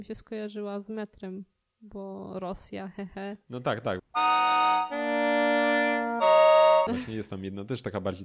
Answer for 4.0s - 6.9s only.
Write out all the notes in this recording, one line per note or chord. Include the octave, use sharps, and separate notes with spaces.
F#5 A#5 D#6
A#3 D4
C#5 D#5 A#5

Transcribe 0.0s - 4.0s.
się skojarzyła z metrem, bo Rosja, hehe. No tak, tak,